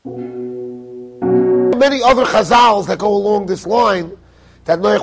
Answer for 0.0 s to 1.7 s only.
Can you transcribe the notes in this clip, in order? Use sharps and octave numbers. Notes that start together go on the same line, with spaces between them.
B2 B3 F#4
B2 F#3 C#4 F#4